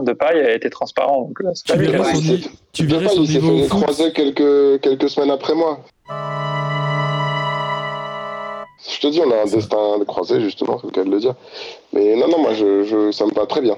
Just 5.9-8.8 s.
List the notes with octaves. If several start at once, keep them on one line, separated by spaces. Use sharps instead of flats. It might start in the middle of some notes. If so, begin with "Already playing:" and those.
D3 G#3 D5 E5 B5